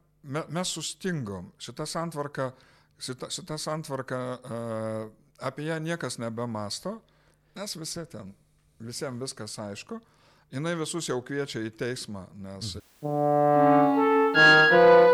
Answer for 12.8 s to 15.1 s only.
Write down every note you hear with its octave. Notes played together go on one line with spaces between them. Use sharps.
D3
C#4
A4
D#3 F6 G#6
F3 B4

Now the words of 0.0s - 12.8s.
me, mes sustingom. Šitą santvarką, šitą, šitą santvarką uh, apie ją niekas nebemasto, nes visi ten, visiems viskas aišku. Jis visus jau kviečia į teismą, nes mhm.